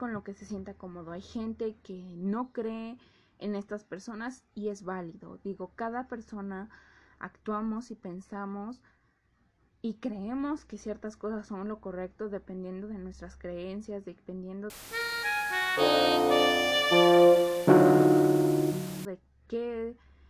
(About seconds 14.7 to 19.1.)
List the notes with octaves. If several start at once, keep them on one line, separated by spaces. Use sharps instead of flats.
A#4
G#5
F#4
F2 D3 D#4
D5
F3
D3 F#3 D#4 F4 F#4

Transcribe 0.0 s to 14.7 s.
con lo que se sienta cómodo. Hay gente que no cree en estas personas y es válido. Digo, cada persona actuamos y pensamos y creemos que ciertas cosas son lo correcto dependiendo de nuestras creencias, dependiendo